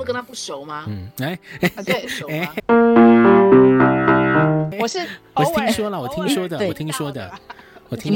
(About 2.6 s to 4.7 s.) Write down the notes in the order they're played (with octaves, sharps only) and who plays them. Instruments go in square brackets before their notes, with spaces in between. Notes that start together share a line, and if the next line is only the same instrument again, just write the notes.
[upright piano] A#3
A#2
G3
C3
C2
C2
D#3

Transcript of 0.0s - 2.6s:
不跟他不熟吗？嗯，哎，对，熟吗？